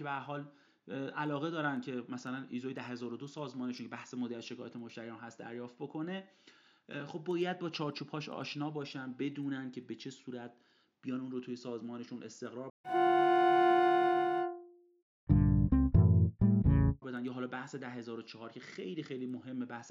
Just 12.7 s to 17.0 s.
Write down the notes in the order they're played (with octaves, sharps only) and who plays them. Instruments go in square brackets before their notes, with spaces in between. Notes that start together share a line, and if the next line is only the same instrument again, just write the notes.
[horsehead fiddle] F4 F#5
[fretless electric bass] A#1 G2 D3
C#2 C4
F#2 A2 E3
A2 G3
A1 E2 A2 C#3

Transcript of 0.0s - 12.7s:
به حال علاقه دارن که مثلا ایزوی 10002 سازمانشون که بحث مدیریت شکایت مشتریان هست دریافت بکنه؟ خب باید با چارچوبهاش آشنا باشن بدونن که به چه صورت بیان اون رو توی سازمانشون استقرار